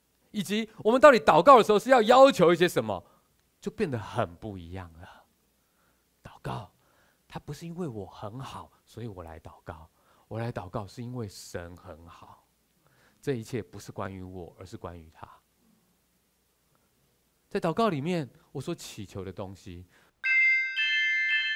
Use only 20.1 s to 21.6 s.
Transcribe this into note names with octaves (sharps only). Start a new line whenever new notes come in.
G6 C7 E7
A6 E7 G7
A6 E7 G7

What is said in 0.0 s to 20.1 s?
以及我们到底祷告的时候是要要求一些什么，就变得很不一样了。祷告，它不是因为我很好，所以我来祷告，我来祷告是因为神很好。这一切不是关于我，而是关于他。在祷告里面，我所祈求的东西，